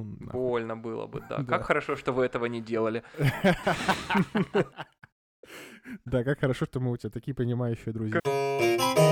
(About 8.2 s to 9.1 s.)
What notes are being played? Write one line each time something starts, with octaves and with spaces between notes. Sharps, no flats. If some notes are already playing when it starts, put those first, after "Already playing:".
C#3
A#2 A#3
C4 G#5 B5
E2 D#3 D#5 F#5